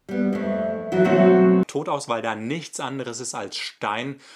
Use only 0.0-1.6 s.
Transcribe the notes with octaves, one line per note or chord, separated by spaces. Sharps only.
G3 B3
F2 A3
E3 F#3 F#4
B2 F#3 A3 C4 F#4 F#5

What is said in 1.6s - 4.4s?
tot aus, weil da nichts anderes ist als Stein